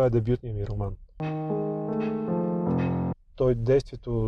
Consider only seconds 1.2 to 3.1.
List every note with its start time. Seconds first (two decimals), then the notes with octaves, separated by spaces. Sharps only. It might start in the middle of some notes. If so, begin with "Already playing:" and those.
Already playing: D#3
1.50 G#3
1.88 A3
2.28 F3
2.66 F1